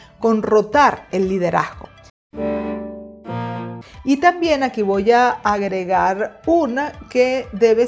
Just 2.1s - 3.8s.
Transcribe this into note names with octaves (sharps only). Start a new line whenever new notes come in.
D2 D3 G3
A#2 F3 A#3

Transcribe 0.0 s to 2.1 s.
con rotar el liderazgo.